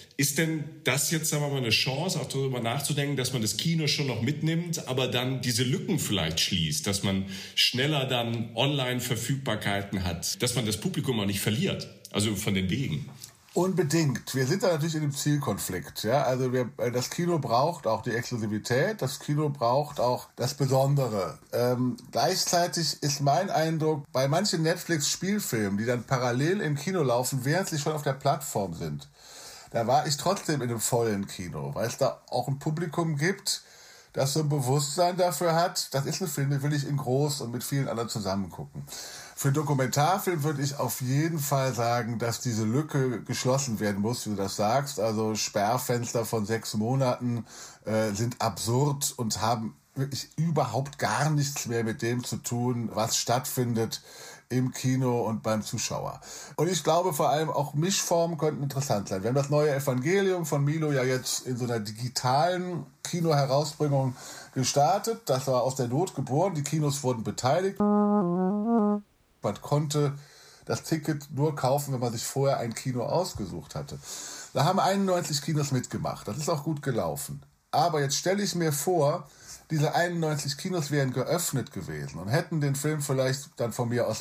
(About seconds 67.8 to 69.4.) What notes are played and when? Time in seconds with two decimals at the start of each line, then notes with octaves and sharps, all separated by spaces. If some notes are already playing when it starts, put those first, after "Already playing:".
Already playing: G#3
68.22 F3
68.36 F#3
68.50 G#3
68.65 A#3
68.79 G#3